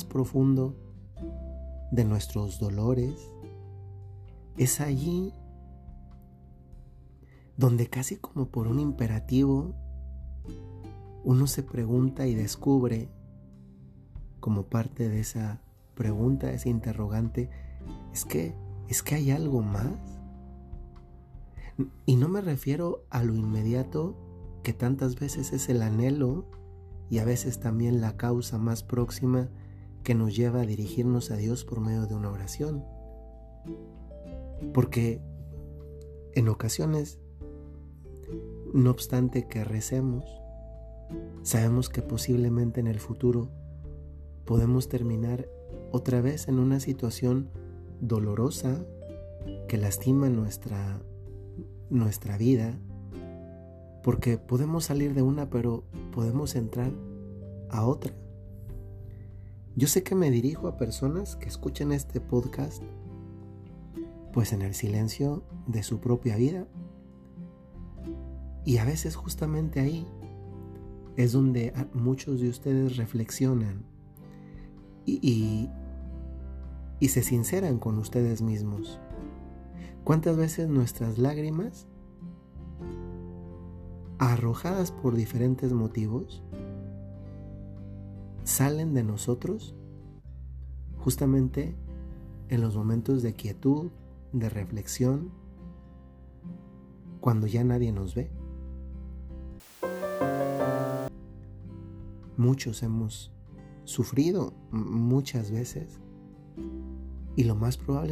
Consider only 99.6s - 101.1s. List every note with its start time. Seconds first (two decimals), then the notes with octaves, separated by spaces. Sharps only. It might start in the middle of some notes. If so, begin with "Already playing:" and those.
99.82 F#3 C5
100.02 D5
100.21 C#3 C5
100.40 C#5
100.59 C3 D5